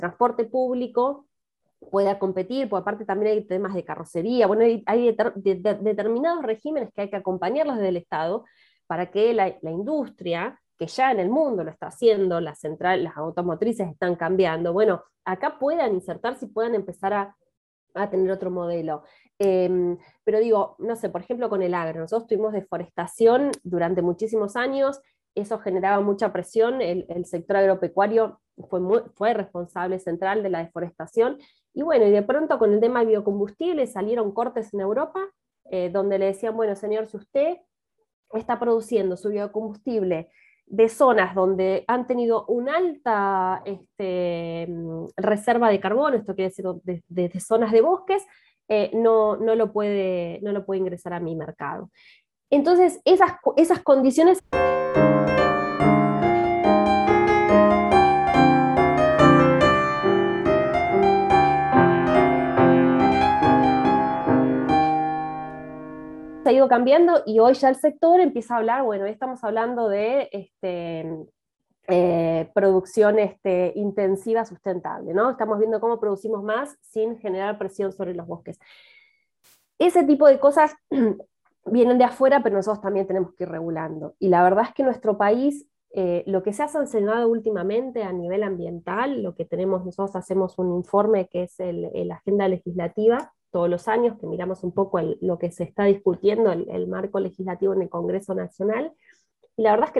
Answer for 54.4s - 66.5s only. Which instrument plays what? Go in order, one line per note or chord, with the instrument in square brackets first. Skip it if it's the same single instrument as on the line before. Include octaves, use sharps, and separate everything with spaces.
[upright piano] D#2 [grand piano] C5
[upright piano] D3 G#3 D#4 [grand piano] C5
[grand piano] C5
[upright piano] D#2 [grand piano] D5
[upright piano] D3 G#3 D#4 [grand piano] F5
[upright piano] A#2 [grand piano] F5
[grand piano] F5
[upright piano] G#3 D#4 [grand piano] G5
[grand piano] G5
[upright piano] A#2 [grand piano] G#4
[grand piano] G#4
[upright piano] G#3 D#4 [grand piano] D#5
[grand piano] F5
[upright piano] D2 [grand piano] G5
[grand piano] F5
[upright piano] D3 F3 C4 [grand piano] G5
[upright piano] D2 [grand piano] F5
[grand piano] D#5
[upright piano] D3 F3 C4 [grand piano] D5
[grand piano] C5
[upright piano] C2 [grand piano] D5
[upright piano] A#2 G3
[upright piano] C2 [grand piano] D#5
[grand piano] F5
[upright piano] A#2 G3
[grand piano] G5
[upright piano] D2 [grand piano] G5
[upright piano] C3 F3 C4
[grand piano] D#5
[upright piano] D2 [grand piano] F5
[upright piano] C3 F3 C4
[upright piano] C2 [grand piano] G5
[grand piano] G5
G#5
[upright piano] C3 D#3 [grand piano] G#5
[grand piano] G5
[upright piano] C2 [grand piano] G#5
[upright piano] C3 D#3
[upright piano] D#3 [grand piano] G5